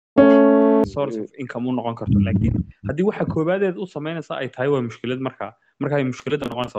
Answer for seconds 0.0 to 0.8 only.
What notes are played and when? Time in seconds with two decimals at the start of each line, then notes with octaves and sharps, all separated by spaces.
0.18 A3 C#4